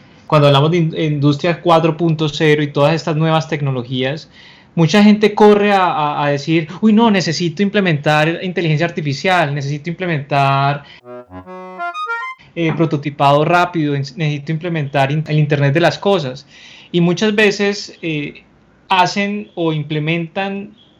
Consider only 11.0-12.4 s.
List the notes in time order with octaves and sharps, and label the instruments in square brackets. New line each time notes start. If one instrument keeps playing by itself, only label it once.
[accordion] B2
F#2
F#3
F4
D#6
A#4
C6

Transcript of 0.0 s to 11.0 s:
cuando hablamos de industria 4.0 y todas estas nuevas tecnologías, mucha gente corre a, decir, uy, no, necesito implementar inteligencia artificial, necesito implementar